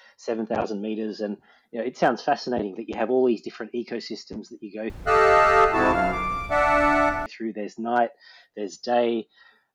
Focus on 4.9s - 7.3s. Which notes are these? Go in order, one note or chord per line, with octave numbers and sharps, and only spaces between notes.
G4 A4 D#5 F5 E6 F#6
F2 G#2 C3 E4 F#4 A5
F#2 F5
D6
D4 D5 E5 F#5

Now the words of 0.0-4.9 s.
7,000 meters, and you know, it sounds fascinating that you have all these different ecosystems that you go